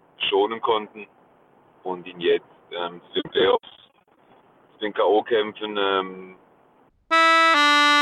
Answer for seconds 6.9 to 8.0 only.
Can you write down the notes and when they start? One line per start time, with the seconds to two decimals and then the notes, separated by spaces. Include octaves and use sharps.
7.12 E4
7.54 D4